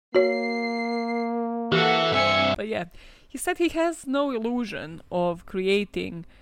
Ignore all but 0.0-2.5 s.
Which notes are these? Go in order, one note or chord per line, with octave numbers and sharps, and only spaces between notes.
A#3 F#4 C#5 C7
E3 F#4 G4 A4
G2 C4 E5 G#5 C#7